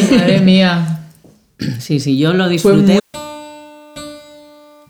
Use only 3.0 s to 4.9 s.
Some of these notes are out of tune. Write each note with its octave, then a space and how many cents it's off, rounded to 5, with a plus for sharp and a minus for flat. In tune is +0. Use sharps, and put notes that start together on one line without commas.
D4 +30
D4 +15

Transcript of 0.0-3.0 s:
Madre mía. Sí, sí, yo lo disfruté